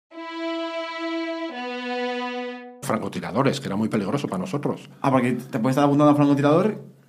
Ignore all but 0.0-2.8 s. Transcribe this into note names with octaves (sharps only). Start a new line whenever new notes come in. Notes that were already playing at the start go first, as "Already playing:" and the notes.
E4
B3